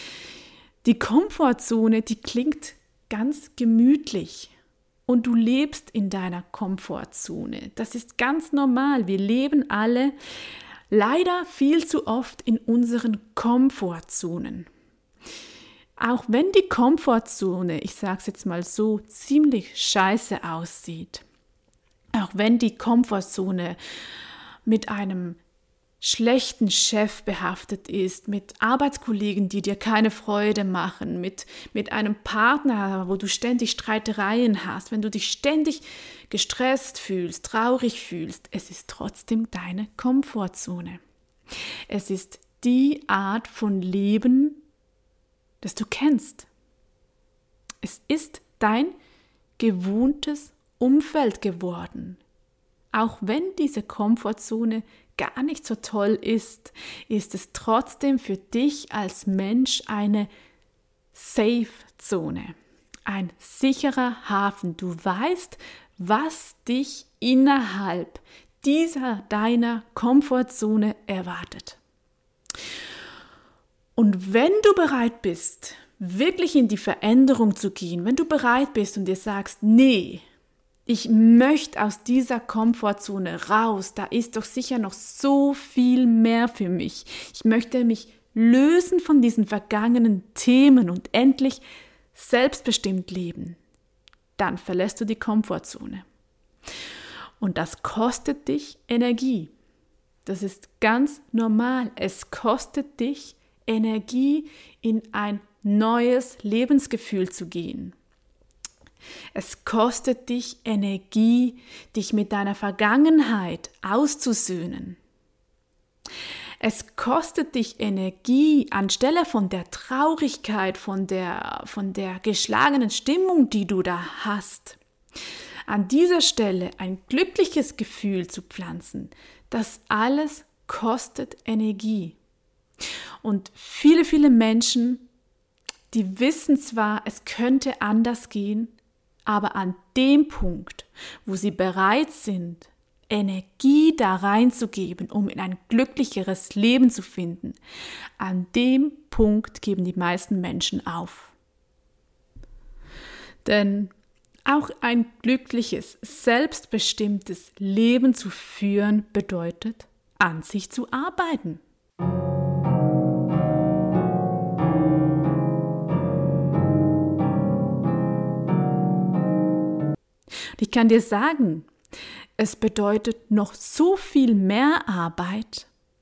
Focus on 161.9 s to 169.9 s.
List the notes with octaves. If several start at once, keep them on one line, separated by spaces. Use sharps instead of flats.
F#2 C#3 F3
C3 D#3 F#3 A#3 C#4
D#2 D#3 F#3 A#3
A#2 F3 A3 C#4 F#4
D#2 C#3 E3
E3 G#3 C4
F#2 C#3 F3 A#3 D4
G2 D#3 G#3 C4 E4
C3 E3 G3 A#3 C#4
E3 G#3 C4
D3 F#3 A#3
D#3 G#3 C4
D3